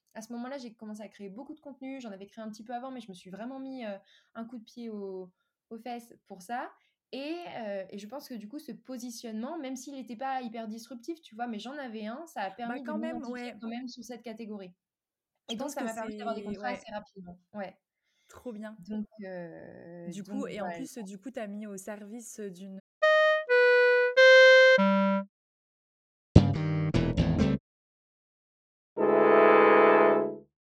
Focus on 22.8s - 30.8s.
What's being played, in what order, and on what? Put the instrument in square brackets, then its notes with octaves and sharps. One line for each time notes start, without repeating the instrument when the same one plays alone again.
[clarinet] D#5
B4
C5
G3
[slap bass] G2 C#3 G3 A#3
G2 D#3
E1 A#2 E3
G#1 E2 A2
C#2 G3 A3 C4
[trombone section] D2 G#3 E4 A4 B4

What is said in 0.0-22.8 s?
à ce moment-là, j'ai commencé à créer beaucoup de contenu. J'en avais créé un petit peu avant, mais je me suis vraiment mis euh, un coup de pied aux fesses pour ça. Euh, et, je pense que du coup, ce positionnement, même s'il n'était pas hyper disruptif, tu vois, mais j'en avais un, ça a permis bah, quand de même, quand même sur cette catégorie. Et donc, ça m'a permis d'avoir des contrats assez rapidement. Ouais. Trop bien. Donc, euh, du coup, et en plus, du coup, tu as mis au service d'une